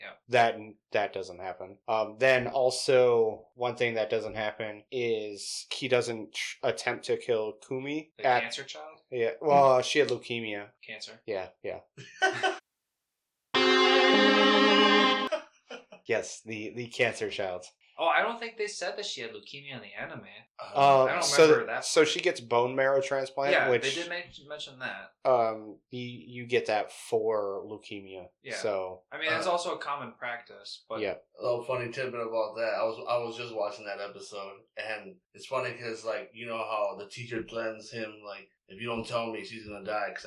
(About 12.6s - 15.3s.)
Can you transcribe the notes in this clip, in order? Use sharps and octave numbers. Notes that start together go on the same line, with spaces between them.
C4 F#4 G#4
G#3 D4 G#4